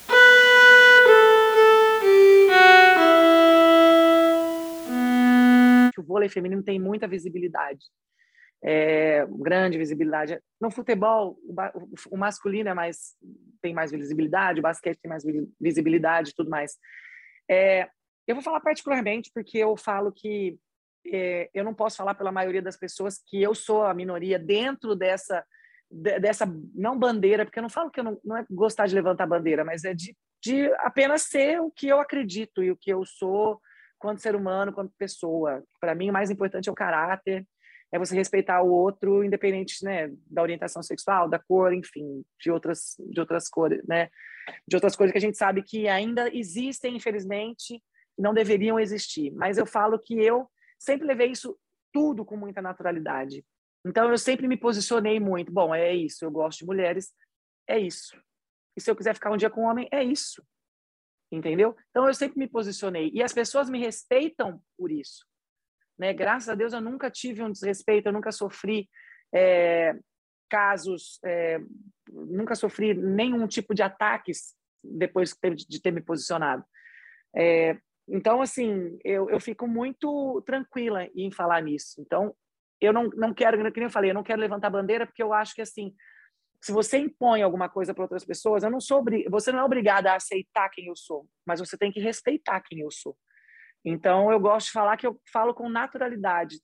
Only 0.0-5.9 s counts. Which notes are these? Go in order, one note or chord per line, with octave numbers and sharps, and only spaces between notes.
B4
A4
A4
G4
F#4
E4
B3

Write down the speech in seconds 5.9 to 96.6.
que o vôlei feminino tem muita visibilidade é, grande visibilidade. No futebol, o, o, masculino é mais tem mais visibilidade, o basquete tem mais visibilidade, tudo mais. É, eu vou falar particularmente porque eu falo que é, eu não posso falar pela maioria das pessoas que eu sou a minoria dentro dessa dessa não bandeira, porque eu não falo que eu não, não é gostar de levantar bandeira, mas é de, de apenas ser o que eu acredito e o que eu sou quanto ser humano, quanto pessoa. Para mim, o mais importante é o caráter é você respeitar o outro, independente né, da orientação sexual, da cor, enfim, de outras, de outras cores, né? De outras coisas que a gente sabe que ainda existem, infelizmente, não deveriam existir. Mas eu falo que eu sempre levei isso tudo com muita naturalidade. Então eu sempre me posicionei muito. Bom, é isso. Eu gosto de mulheres, é isso. E se eu quiser ficar um dia com um homem, é isso. Entendeu? Então eu sempre me posicionei e as pessoas me respeitam por isso. Né? Graças a Deus eu nunca tive um desrespeito, eu nunca sofri é, casos, é, nunca sofri nenhum tipo de ataques depois de ter me posicionado. É, então, assim, eu, eu fico muito tranquila em falar nisso. Então, eu não, não quero, como eu falei, eu não quero levantar bandeira porque eu acho que, assim, se você impõe alguma coisa para outras pessoas, eu não sou, você não é obrigada a aceitar quem eu sou, mas você tem que respeitar quem eu sou. Então, eu gosto de falar que eu falo com naturalidade.